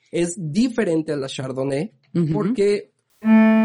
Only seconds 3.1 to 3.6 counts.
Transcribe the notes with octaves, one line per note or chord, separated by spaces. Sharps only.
A3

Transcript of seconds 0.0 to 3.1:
Es diferente a la Chardonnay porque,